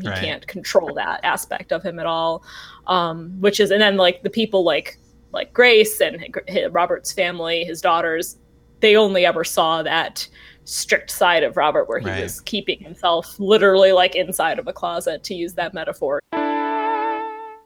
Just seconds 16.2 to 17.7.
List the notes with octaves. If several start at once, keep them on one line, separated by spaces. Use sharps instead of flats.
D4 E4 A4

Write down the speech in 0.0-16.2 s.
He right. can't control that aspect of him at all. Um, which is, and then like the people like like Grace and Robert's family, his daughters, they only ever saw that strict side of Robert where he right. was keeping himself literally like inside of a closet to use that metaphor.